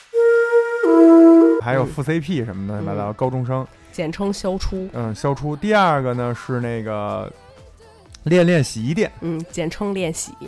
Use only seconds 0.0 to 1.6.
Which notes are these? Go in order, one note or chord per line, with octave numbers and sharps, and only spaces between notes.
A#4
E4
A#4